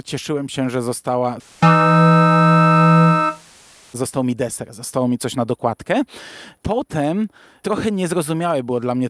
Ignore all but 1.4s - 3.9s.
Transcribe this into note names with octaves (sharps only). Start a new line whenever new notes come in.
E3 D#4 E6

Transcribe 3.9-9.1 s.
został mi deser, zostało mi coś na dokładkę. Potem trochę niezrozumiałe było dla mnie